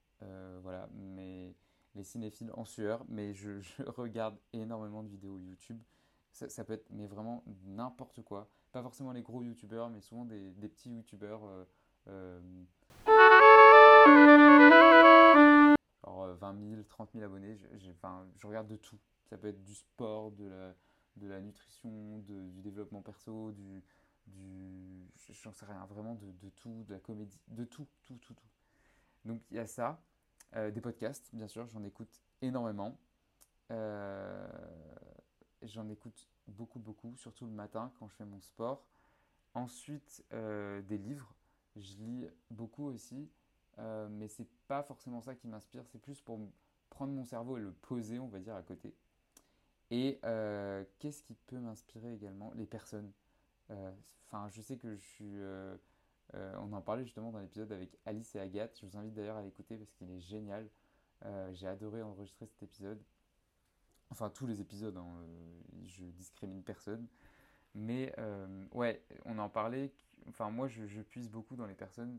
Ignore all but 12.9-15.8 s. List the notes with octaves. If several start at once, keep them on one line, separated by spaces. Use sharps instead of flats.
A4
F#4
F#4
A4 C#5
C#5
D5
D4 C#5
B4
D5
D5
C#5
B4
E4 B4
C#5
B4
C#5
D4 D5